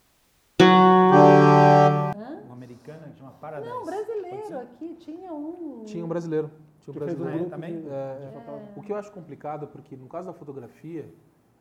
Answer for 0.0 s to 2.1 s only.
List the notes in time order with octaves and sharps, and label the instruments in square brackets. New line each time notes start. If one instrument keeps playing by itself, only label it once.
[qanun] F#3
[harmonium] D3 G4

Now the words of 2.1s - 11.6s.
Hã? Uma americana que chama Paradise. Não, brasileiro aqui tinha um. Tinha um brasileiro. Tinha um Que fez um brasileiro. grupo também? de- É, de fotógrafos. O que eu acho complicado é porque, no caso da fotografia,